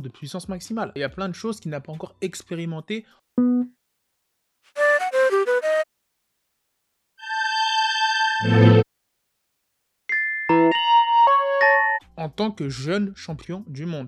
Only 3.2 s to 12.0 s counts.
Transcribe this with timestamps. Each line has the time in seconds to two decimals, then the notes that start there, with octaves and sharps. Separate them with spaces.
3.38 B3
4.77 D5
5.00 F#5
5.12 C5
5.31 G4
5.46 B4
5.63 D#5
7.16 A5 G6
8.39 A2 F3 B3 A4
10.09 A6 C7
10.49 E3 A#5
10.72 A#5 F7 F#7
11.27 C#5
11.61 A5 A6 A#6